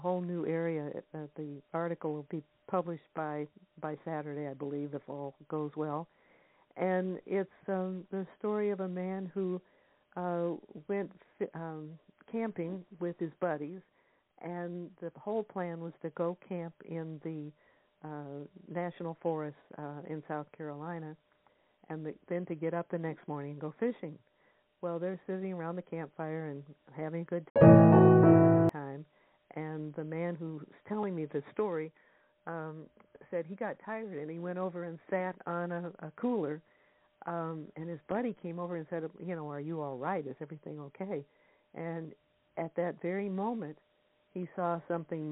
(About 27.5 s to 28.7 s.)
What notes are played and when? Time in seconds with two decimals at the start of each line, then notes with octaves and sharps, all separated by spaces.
27.56 C#5
27.61 A2 E3 D#5
27.92 F#4
28.23 E4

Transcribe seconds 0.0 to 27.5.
whole new area. Uh, the article will be published by by Saturday, I believe, if all goes well. And it's um, the story of a man who uh, went um, camping with his buddies, and the whole plan was to go camp in the uh, national forest uh, in South Carolina, and the, then to get up the next morning and go fishing. Well, they're sitting around the campfire and having a good